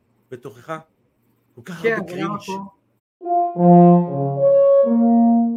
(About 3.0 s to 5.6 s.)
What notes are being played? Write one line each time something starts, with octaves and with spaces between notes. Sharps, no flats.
F4
F3
C#3
C#5
A#3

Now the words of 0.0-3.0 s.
בתוכך? כל כך כן, הרבה cringe.